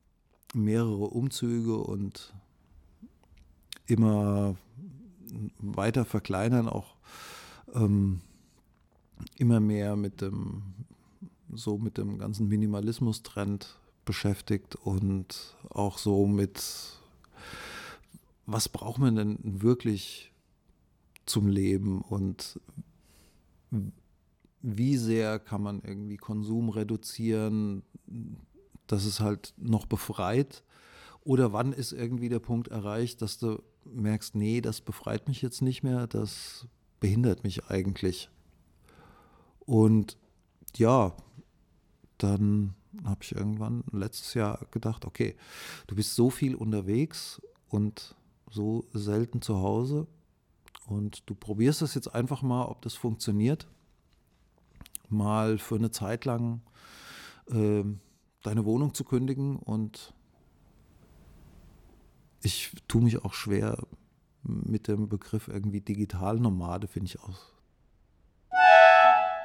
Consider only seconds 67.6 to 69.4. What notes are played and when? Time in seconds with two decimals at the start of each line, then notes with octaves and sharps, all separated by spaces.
68.54 F#5
68.59 A5
68.63 G#5
68.68 E5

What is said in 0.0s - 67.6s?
mehrere Umzüge und immer weiter verkleinern auch ähm, immer mehr mit dem so mit dem ganzen Minimalismus-Trend beschäftigt und auch so mit was braucht man denn wirklich zum Leben und wie sehr kann man irgendwie Konsum reduzieren, dass es halt noch befreit? Oder wann ist irgendwie der Punkt erreicht, dass du merkst, nee, das befreit mich jetzt nicht mehr, das behindert mich eigentlich. Und ja, dann habe ich irgendwann letztes Jahr gedacht, okay, du bist so viel unterwegs und so selten zu Hause und du probierst das jetzt einfach mal, ob das funktioniert. Mal für eine Zeit lang äh, deine Wohnung zu kündigen und ich tue mich auch schwer mit dem Begriff irgendwie Digitalnomade, finde ich auch,